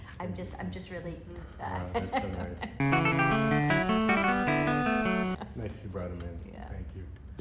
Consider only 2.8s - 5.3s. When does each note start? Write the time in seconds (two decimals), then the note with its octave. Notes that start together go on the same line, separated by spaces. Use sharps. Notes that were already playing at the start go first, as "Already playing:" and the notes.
Already playing: C#3
2.92 E3 F#4
3.05 A4
3.12 C#3
3.19 G4
3.31 A3
3.51 D3
3.70 F#3 E4
3.89 A3
4.09 G3 F#4
4.17 E4
4.24 F#4
4.28 B3
4.47 D3 E4
4.67 B3
4.86 A3
5.05 F#3